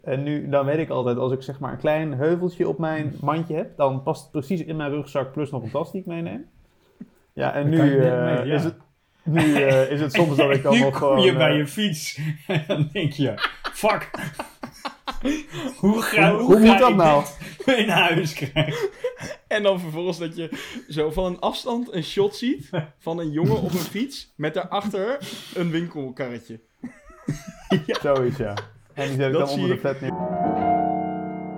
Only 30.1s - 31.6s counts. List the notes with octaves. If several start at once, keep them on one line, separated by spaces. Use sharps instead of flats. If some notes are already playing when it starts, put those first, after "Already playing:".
Already playing: F2 D#3 F#3 A3 F#5 A5
D#5
F5
F#2 D#3 A3 D#4 F#5
F5
F#5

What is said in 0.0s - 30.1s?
en nu, dan weet ik altijd, als ik zeg maar een klein heuveltje op mijn mandje heb, dan past het precies in mijn rugzak plus nog een tas die ik meeneem. Ja, en nu, eh, mee, ja. is, het, nu eh, is het soms dat ik dan nu nog kom gewoon... je bij eh, je fiets en dan denk je, fuck. hoe ga, Hoe- hoe, hoe ga moet dat ik nou? dit in huis krijgen? En dan vervolgens dat je zo van een afstand een shot ziet van een jongen op een fiets met daarachter een winkelkarretje. Zoiets, ja. En die zet ik Dat dan zie, onder de ik, flat neer.